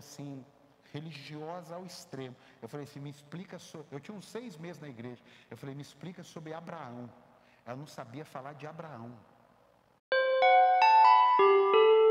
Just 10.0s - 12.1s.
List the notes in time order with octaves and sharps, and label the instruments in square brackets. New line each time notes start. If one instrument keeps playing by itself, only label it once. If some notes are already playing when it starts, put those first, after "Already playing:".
[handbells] C5
F#5
A5
B5
G4
A4